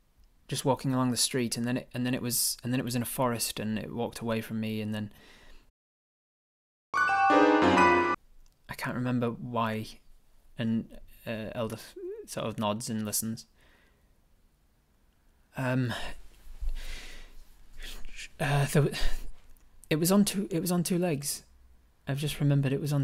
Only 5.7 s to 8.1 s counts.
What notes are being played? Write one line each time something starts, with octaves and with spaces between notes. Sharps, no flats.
C#6 D6 F#6
G5 E7
D4 D#4 G#4 B4 C5
F#2 C4 F4
B5 D6 F#6 B6 D#7